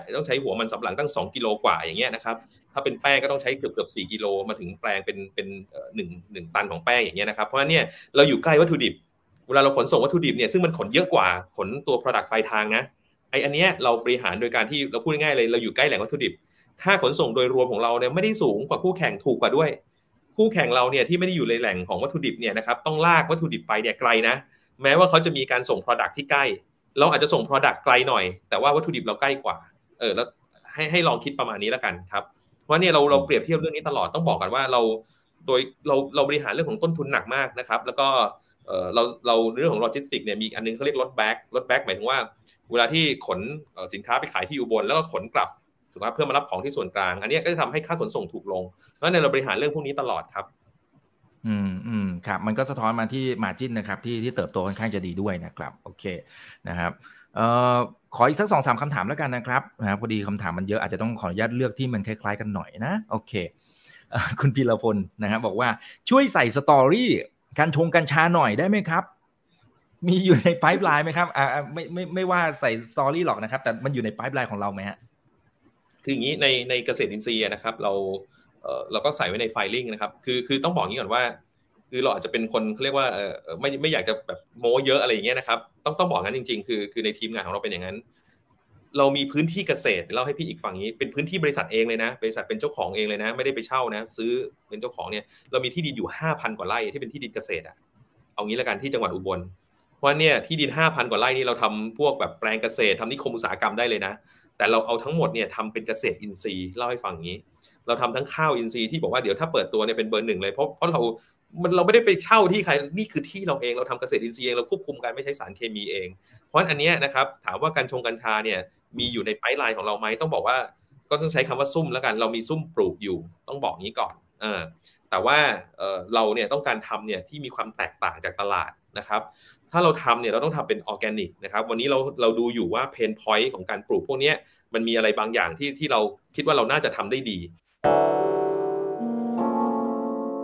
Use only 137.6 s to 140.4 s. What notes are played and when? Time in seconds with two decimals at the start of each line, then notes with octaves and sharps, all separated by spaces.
137.84 D3 E3 F#3 C5 E5
138.19 G4
138.99 A#3
139.37 F3 A3 C#4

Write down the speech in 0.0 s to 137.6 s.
ต้องใช้หัวมันสำปะหลังตั้งสองกิโลกว่าอย่างเงี้ยนะครับถ้าเป็นแป้งก็ต้องใช้เกือบเกือบสี่กิโลมาถึงแปลงเป็นเป็นหนึ่งหนึ่งตันของแป้งอย่างเงี้ยนะครับเพราะฉะนั้นเนี่ยเราอยู่ใกล้วัตถุดิบเวลาเราขนส่งวัตถุดิบเนี่ยซึ่งมันขนเยอะกว่า ขนตัว Product ปลายทางนะ ไออันเนี้ยเราบริหารโดยการที่เราพูดง่ายเลยเราอยู่ใกล้แหล่งวัตถุดิบค่าขนส่งโดยรวมของเราเนี่ยไม่ได้สูงกว่าคู่แข่งถูกกว่าด้วยคู่แข่งเราเนี่ยที่ไม่ได้อยู่ในแหล่งของวัตถุดิบเนี่ยนะครับต้องลากวัตถุดิบไปเนี่ยไกลนะ แม้ว่าเขาจะมีการส่ง Product ที่ใกล้ เราอาจจะส่ง Product ไกลหน่อย แต่ว่าวัตถุดิบเราใกล้กว่า เออแล้วให้ให้ลองคิดประมาณนี้แล้วกันครับเพราะเนี่ยเราเราเปรียบเทียบเรื่องนี้ตลอดต้องบอกกันว่าเราโดยเราเราบริหารเรื่องของต้นทุนหนักมากนะครับ แล้วก็ เราเราเรื่องของโลจิสติกเนี่ยมีอันนึงเขาเรียกรถ back รถ back หมายถึงว่า เวลาที่ขนสินค้าไปขายที่อุบลแล้วก็ขนกลับถูกไหมเพื่อมารับของที่ส่วนกลาง อันนี้ก็จะทำให้ค่าขนส่งถูกลงแล้วในเราบริหารเรื่องพวกนี้ตลอดครับ อืมอืมครับ มันก็สะท้อนมาที่ margin นะครับ ที่ที่เติบโตค่อนข้างจะดีด้วยนะครับ โอเค นะครับเอ่อขออีกสักสองสามคำถามแล้วกันนะครับนะพอดีคำถามมันเยอะอาจจะต้องขออนุญาตเลือกที่มันคล้ายๆกันหน่อยนะ โอเคคุณพีรพลนะครับบอกว่า ช่วยใส่ story กัญชงกัญชาหน่อยได้ไหมครับ มีอยู่ใน pipeline ไหมครับอ่าไม่ไม่ไม่ว่าใส่ story หรอกนะครับ แต่มันอยู่ใน pipeline ของเราไหมฮะ คืออย่างนี้ในในเกษตรอินทรีย์นะครับ เรา เออเราก็ใส่ไว้ใน filing นะครับ คือคือต้องบอกงี้ก่อนว่า คือเราอาจจะเป็นคนเขาเรียกว่าเออไม่ไม่อยากจะแบบโม้เยอะอะไรอย่างเงี้ยนะครับ ต้องต้องบอกงั้นจริง ๆ คือคือในทีมงานของเราเป็นอย่างนั้นเรามีพื้นที่เกษตรเล่าให้พี่อิกฟังงี้เป็นพื้นที่บริษัทเองเลยนะ บริษัทเป็นเจ้าของเองเลยนะ ไม่ได้ไปเช่านะ ซื้อเป็นเจ้าของเนี่ยเรามีที่ดินอยู่ห้าพันกว่าไร่ที่เป็นที่ดินเกษตรอะเอางี้แล้วกันที่จังหวัดอุบลว่าเนี่ยที่ดินห้าพันกว่าไร่นี่เราทำพวกแบบแปลงเกษตรทำนิคมอุตสาหกรรมได้เลยนะแต่เราเอาทั้งหมดเนี่ยทำเป็นเกษตรอินทรีย์เล่าให้ฟังงี้เราทำทั้งข้าวอินทรีย์ที่บอกว่าเดี๋ยวถ้าเปิดตัวเนี่ยเป็นเบอร์หนึ่งเลยเพราะเพราะเรามันเราไม่ได้ไปเช่าที่ใคร นี่คือที่เราเอง เราทำเกษตรอินทรีย์เอง เราควบคุมการไม่ใช้สารเคมีเองเพราะอันนี้นะครับ ถามว่ากัญชงกัญชาเนี่ย มีอยู่ใน pipeline ของเราไหมต้องบอกว่า ก็ต้องใช้คำว่าซุ่มแล้วกัน เรามีซุ่มปลูกอยู่ต้องบอกงี้ก่อนเออแต่ว่าเราเนี่ยต้องการทำเนี่ยที่มีความแตกต่างจากตลาดนะครับ ถ้าเราทำเนี่ยเราต้องทำเป็นออร์แกนิกนะครับวันนี้เราเราดูอยู่ว่า pain point ของการปลูกพวกนี้ มันมีอะไรบางอย่างที่ที่เราคิดว่าเราน่าจะทำได้ดี